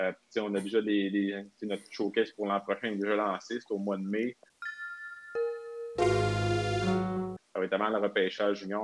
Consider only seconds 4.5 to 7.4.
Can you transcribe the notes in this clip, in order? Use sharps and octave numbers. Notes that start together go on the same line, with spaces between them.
F6 A6
A#4
G#1 F4 F#4 G#4 B4 F5
F#3